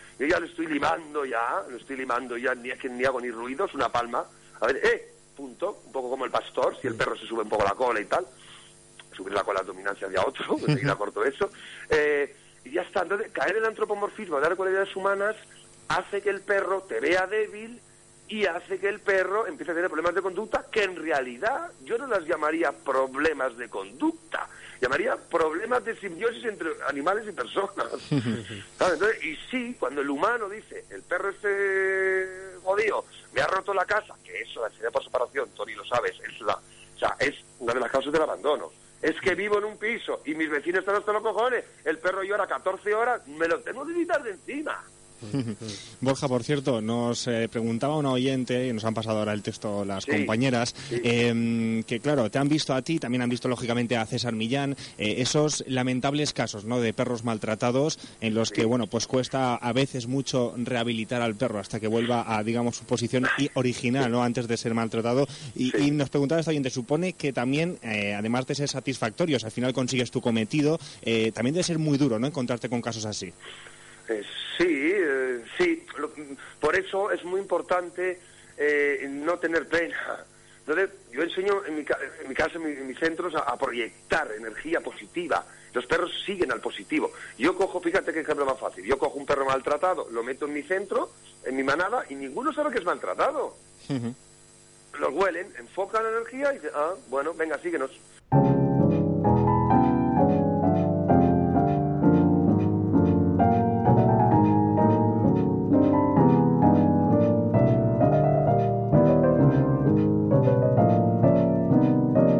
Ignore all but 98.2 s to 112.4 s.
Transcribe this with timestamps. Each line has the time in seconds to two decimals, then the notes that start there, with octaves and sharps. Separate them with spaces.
98.32 C#2 C3 F3 G#3 C#4 G5 A5
98.78 G2 E3 G#3 C#4
99.24 E2 B2 G#3 G#5 A#5
99.47 A5 B5
99.70 C#3 F#3 B3 E4 G5 A5
100.16 G2 E3 G#3 C#4 F#5 G#5
100.62 G2 D3 F3 E5 F#5
101.08 F2 C3 F3 G#3 C#4 F5 G5
101.54 D2 D3 G3 F5 G5
102.01 F#2 D3 F3 A#3 D4
102.47 G#2 D#3 F#3
102.93 F#2 D3 F3 A3
103.39 A2 F#3 A#3 F5 G5
103.85 C2 A#2 F#3 A3 F#5 G#5
103.97 E5 F#5
104.08 G5 A5
104.19 F#5 G#5
104.31 G#2 D#3 G#3 G#5 A#5
104.77 A2 F#3 A#3 D#4 G#5 A#5
105.24 D#2 C#3 F#3 A3
105.70 G2 D3 G3 C4 D#4
105.93 A5 B5
106.16 C3 E3 G#3 B3 G#5 A#5
106.62 G2 E3 G#3 B3 D#4 F#5 G#5
107.08 A2 F3 A#3 D4
107.54 C2 A#2 F#3 A3 D4 D5 E5
108.00 D2 D3 G3 D#5 F5
108.11 D#5 F5
108.24 E5 F#5
108.35 D#5 F5
108.46 A#2 G3 A#3 D#5 F5
108.92 D#2 D#3 G3 B3 E4 D5 E5
109.08 C#5 D#5
109.23 C5 D5
109.39 C#2 C3 D#3
109.85 G#2 D#3 G#3
110.30 C#2 B2 G3 B4 C#5
110.46 B4 C#5
110.62 C#5 D#5
110.77 A2 F3 A#3 D4 D#5 F5
111.23 C#2 C#3 F3 A#3 C#4 D5 E5
111.70 C3 D#3 G3 B3 D#4
112.15 C3 F3 A#3 D4 C#5 D#5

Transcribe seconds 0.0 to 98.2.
Yo ya lo estoy limando ya, lo estoy limando ya, ni, ni hago ni ruidos, una palma. A ver, eh, punto, un poco como el pastor, si el perro se sube un poco la cola y tal, subir la cola dominancia de otro, enseguida corto eso, eh, y ya está. Entonces, caer en el antropomorfismo, dar cualidades humanas, hace que el perro te vea débil y hace que el perro empiece a tener problemas de conducta que en realidad yo no las llamaría problemas de conducta, llamaría problemas de simbiosis entre animales y personas. y sí, cuando el humano dice, el perro este jodido, me ha roto la casa, que eso, la ansiedad por separación, Tony lo sabes, es la, o sea, es una de las causas del abandono. Es que vivo en un piso y mis vecinos están hasta los cojones, el perro llora 14 horas, me lo tengo que quitar de encima. Borja, por cierto, nos eh, preguntaba una oyente, y nos han pasado ahora el texto las compañeras, em, que claro, te han visto a ti, también han visto lógicamente a César Millán, eh, esos lamentables casos ¿no? de perros maltratados en los que, bueno, pues cuesta a veces mucho rehabilitar al perro hasta que vuelva a, digamos, su posición original, ¿no? Antes de ser maltratado. Y, nos preguntaba esta oyente, supone que también, eh, además de ser satisfactorio, al final consigues tu cometido, también debe ser muy duro, ¿no? Encontrarte con casos así. Eh, sí, eh, sí. por eso es muy importante eh, no tener pena. Entonces, yo enseño en mi, en mi casa, en, mis centros, a, proyectar energía positiva. Los perros siguen al positivo. Yo cojo, fíjate qué ejemplo más fácil. Yo cojo un perro maltratado, lo meto en mi centro, en mi manada, y ninguno sabe que es maltratado. Los huelen, enfocan la energía y dicen, ah, bueno, venga, síguenos